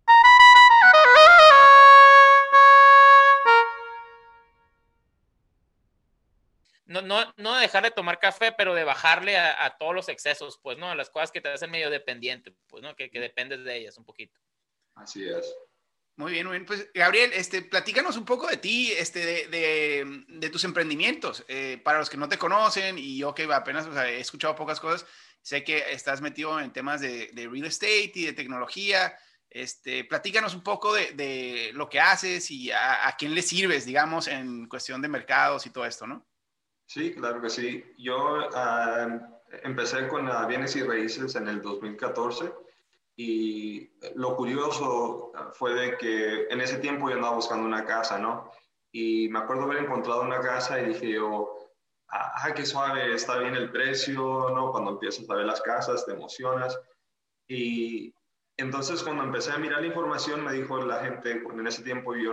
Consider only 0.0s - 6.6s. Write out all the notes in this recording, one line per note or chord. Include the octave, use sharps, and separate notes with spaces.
A#5
B5
B5
B5
A#5
F#5
D#5
B4
D#5
F5
D#5
C#5
C#5
A#4